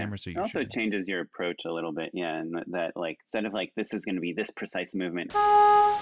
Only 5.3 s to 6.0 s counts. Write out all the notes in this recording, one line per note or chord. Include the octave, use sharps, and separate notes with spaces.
G#4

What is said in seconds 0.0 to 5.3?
cameras are It you also shooting? changes your approach a little bit. Yeah. And that, that like, instead of like, this is going to be this precise movement